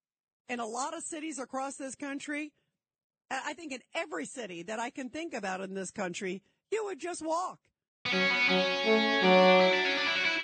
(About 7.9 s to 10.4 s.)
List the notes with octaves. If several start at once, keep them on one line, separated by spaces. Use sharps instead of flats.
B3
F#3 C#4
B3
F#3 C#4
A3
F#3 D4
E4
D4
C#4
D4
E4
F#4
E4